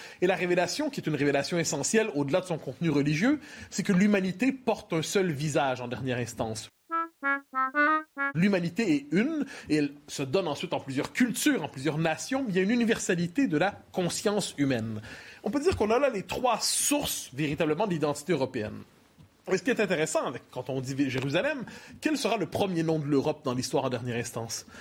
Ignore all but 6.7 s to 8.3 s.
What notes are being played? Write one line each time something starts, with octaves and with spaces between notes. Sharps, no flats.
E4
C#4
C4
D4
D#4
C#4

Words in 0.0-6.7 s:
Et la révélation, qui est une révélation essentielle au-delà de son contenu religieux, c'est que l'humanité porte un seul visage en dernière instance.